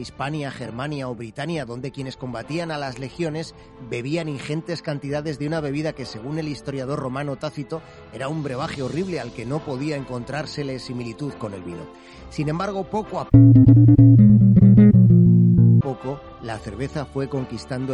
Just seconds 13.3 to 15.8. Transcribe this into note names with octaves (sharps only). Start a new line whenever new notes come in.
A#2 C#4
C4
A#2 C#4
D4
D4
A#2 C#4
G#3
A#2
G3
F#3
A#2 G3
G#3
A#2 F#3
F3
A#2
A#2